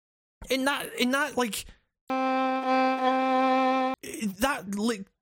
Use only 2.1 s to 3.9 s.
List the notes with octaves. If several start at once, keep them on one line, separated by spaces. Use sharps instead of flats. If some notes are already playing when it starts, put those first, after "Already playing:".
Already playing: C4
C4
C4